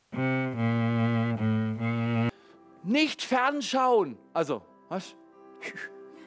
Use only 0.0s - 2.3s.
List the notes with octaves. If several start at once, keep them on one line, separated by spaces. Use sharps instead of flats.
C3
A#2
A2
A#2